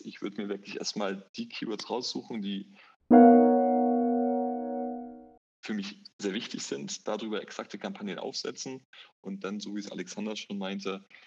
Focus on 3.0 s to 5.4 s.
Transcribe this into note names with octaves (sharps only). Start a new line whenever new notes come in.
B3 D#4 A#4 C#5 F5 F#5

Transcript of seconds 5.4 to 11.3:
für mich sehr wichtig sind, darüber exakte Kampagnen aufsetzen und dann, so wie es Alexander schon meinte,